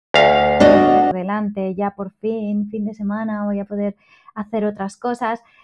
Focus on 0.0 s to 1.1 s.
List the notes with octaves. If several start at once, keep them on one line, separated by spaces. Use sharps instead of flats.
D2 F5
D4 F#4 D#5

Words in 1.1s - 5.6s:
delante, ya por fin, fin de semana, voy a poder hacer otras cosas.